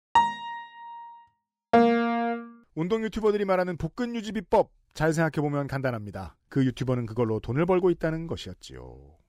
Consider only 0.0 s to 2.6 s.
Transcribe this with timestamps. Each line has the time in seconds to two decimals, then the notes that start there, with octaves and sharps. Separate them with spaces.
0.15 A#5
1.73 A#3